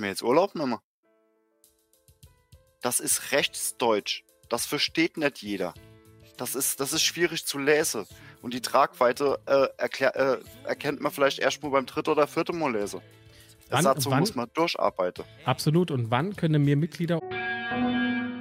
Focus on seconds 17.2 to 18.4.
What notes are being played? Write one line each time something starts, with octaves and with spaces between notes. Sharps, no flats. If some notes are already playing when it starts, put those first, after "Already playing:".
Already playing: F#4
A#3
B3
B3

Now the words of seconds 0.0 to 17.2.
mir jetzt Urlaub nehmen? Das ist Rechtsdeutsch. Das versteht nicht jeder. Das ist, das ist schwierig zu lesen. Und die Tragweite äh, äh, erkennt man vielleicht erst mal beim dritten oder vierten Mal lesen. Wann, dazu wann, muss man durcharbeiten. Absolut. Und wann können wir Mitglieder